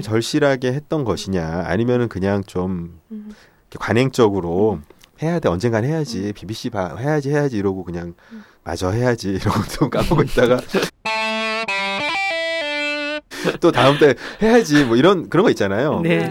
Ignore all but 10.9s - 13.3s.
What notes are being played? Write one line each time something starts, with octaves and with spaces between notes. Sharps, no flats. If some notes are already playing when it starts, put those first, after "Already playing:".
A3
G3
D4
E4
G4
E4
D4